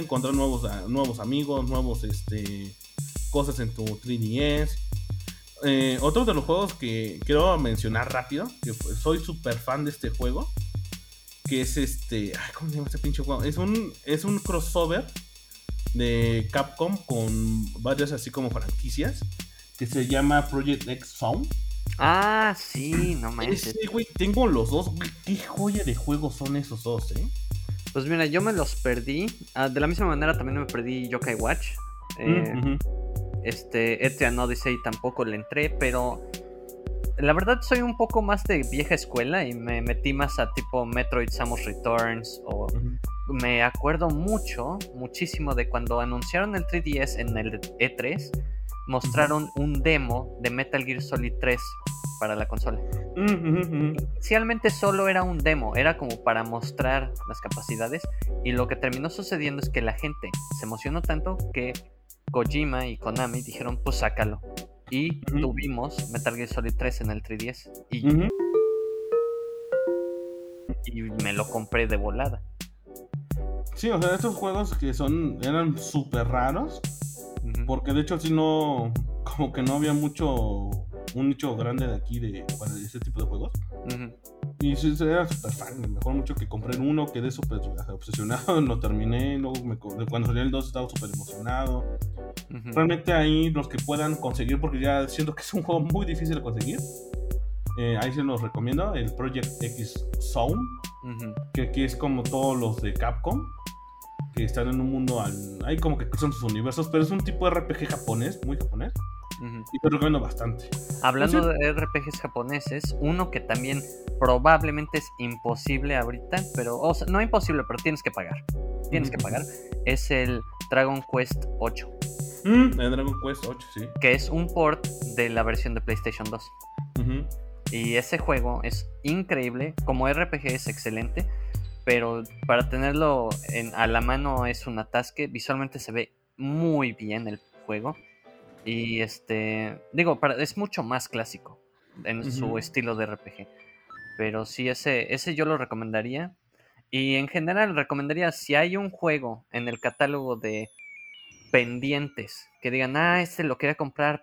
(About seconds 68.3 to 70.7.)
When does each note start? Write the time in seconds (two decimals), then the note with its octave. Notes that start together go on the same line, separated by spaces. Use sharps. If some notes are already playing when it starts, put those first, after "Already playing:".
Already playing: G4
68.39 F4
68.54 A4
69.12 A#4
69.72 C5
69.87 F4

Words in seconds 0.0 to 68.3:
a encontrar nuevos, nuevos amigos, nuevos este, cosas en tu 3DS eh, otro de los juegos que quiero mencionar rápido, que soy súper fan de este juego, que es este, ¿cómo se llama este pinche juego? Es un, es un crossover de Capcom con varias así como franquicias, que se llama Project X Zone. Ah, sí, no manches. Ese, güey, tengo los dos, qué joya de juegos son esos dos, eh. Pues mira, yo me los perdí. Ah, de la misma manera también me perdí Yokai Watch. Eh, este, Etrian Odyssey tampoco le entré, pero la verdad soy un poco más de vieja escuela y me metí más a tipo Metroid Samus Returns o me acuerdo mucho, muchísimo de cuando anunciaron el 3DS en el E3, mostraron un demo de Metal Gear Solid 3 para la consola. Inicialmente solo era un demo, era como para mostrar las capacidades y lo que terminó sucediendo es que la gente se emocionó tanto que Kojima y Konami dijeron pues sácalo. Y tuvimos Metal Gear Solid 3 en el 3DS y,